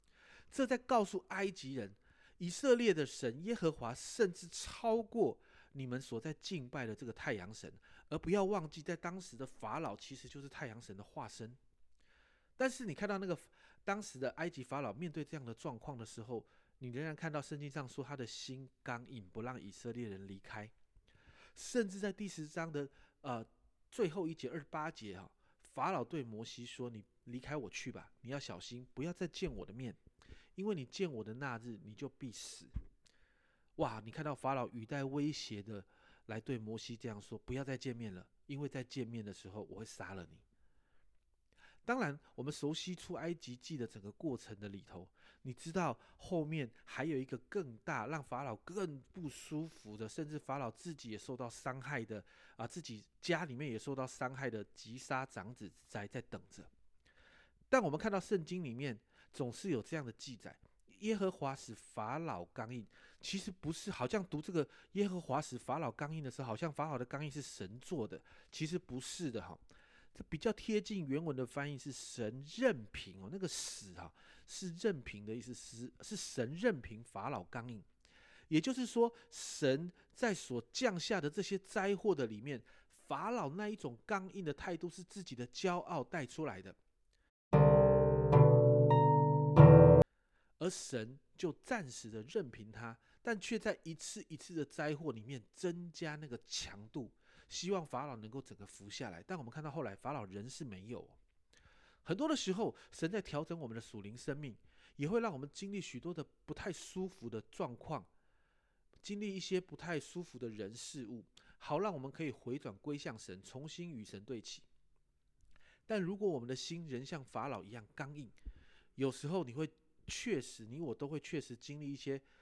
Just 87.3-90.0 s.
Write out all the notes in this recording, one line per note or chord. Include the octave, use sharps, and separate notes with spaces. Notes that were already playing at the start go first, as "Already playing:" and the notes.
C2 D3
B2 D3 B3
A#5
E2 B2 D3 D#3 A#6